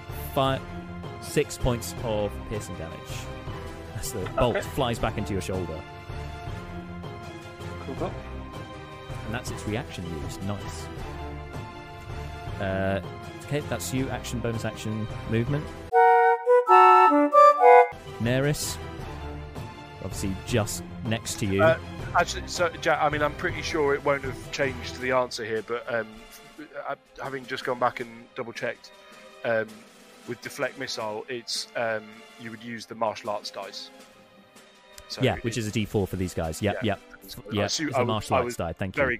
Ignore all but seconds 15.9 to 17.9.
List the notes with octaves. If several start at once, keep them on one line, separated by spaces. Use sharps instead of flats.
A#4 F#5
B4
F#4 A5 A#5 E6
D4
C#5 D5 D6
B4 F5 F#5 G#5